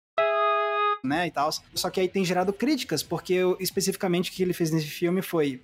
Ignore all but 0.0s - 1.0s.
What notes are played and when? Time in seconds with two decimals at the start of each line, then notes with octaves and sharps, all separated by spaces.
0.18 G#4 E5 D#6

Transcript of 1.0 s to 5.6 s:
né, e tal. Só que aí tem gerado críticas, porque eu- especificamente o que ele fez nesse filme foi